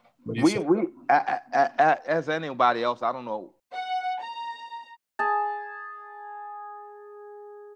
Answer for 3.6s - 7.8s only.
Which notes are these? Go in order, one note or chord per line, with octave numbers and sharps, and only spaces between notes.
F#5
A#5
G#4 A5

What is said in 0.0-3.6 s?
we we as anybody else, I don't know.